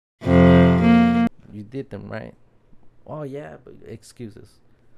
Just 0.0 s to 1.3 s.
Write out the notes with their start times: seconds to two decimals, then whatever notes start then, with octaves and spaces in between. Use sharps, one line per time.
0.23 F2 C3
0.81 A#3